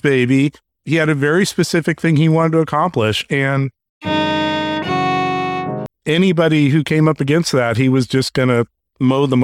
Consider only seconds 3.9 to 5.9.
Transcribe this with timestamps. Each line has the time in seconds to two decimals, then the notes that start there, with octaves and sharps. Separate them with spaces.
4.04 F#1 F#2 D#3 G#3 D#4
4.85 F#2 C#3 E3 F#4
5.66 C3 D#3 G#3 C4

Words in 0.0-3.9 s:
baby. He had a very specific thing he wanted to accomplish. And